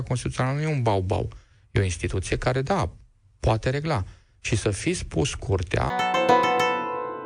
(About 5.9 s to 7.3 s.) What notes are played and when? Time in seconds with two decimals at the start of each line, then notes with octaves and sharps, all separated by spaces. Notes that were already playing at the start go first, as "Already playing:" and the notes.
Already playing: F#3 B3
5.99 A4
6.14 A4 C5 C6
6.29 B3 B4 B5
6.43 A4
6.59 A4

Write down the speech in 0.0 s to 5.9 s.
Constituțională nu e un bau-bau. E o instituție care, da, poate regla și să fi spus curtea...